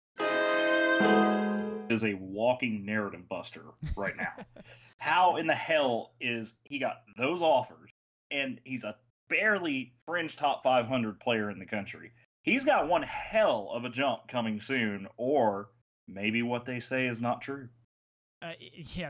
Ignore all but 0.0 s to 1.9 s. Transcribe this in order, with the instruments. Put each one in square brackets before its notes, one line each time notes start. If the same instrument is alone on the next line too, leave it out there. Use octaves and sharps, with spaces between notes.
[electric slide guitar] E4 D#5 [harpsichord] G#4 [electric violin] C5
[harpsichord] B2 G#4 [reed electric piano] G#3 A4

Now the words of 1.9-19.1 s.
is a walking narrative buster right now. How in the hell is he got those offers and he's a barely fringe top 500 player in the country? He's got one hell of a jump coming soon, or maybe what they say is not true. Uh, yeah,